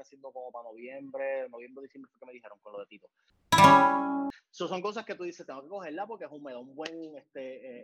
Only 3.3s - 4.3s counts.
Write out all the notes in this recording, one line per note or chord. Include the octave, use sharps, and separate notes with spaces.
E4
G3
C#4